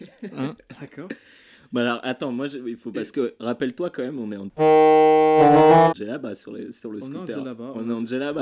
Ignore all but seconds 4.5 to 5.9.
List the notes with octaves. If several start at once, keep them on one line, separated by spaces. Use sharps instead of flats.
D#3
D3
D#3
E3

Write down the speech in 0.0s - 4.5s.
Hein? D'accord Bah alors, attends, moi, je- il faut parce que rappelle-toi quand même, on est en